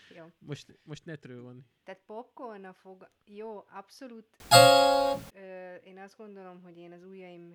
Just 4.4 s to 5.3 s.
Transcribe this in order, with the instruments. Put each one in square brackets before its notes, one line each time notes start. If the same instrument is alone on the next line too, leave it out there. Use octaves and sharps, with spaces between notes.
[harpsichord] C#4 C5 D#5 F5 G#5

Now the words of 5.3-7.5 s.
Ö, én azt gondolom, hogy én az ujjaim